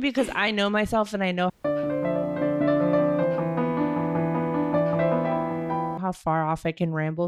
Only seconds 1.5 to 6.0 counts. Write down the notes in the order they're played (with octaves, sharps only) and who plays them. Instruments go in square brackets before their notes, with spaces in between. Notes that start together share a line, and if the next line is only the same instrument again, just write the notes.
[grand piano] D3 D5
D3
C5
F3 E5
D5
C4
C5
D3 D5
D3 E5
D5
F3
D5
C4
E3 C5
E3
B3
D4
E3
E3
B3
D4
E3 D5
E3
C5 E5
B3
E5 G5
E4
E3
E3 G5 B5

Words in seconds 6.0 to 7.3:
how far off I can ramble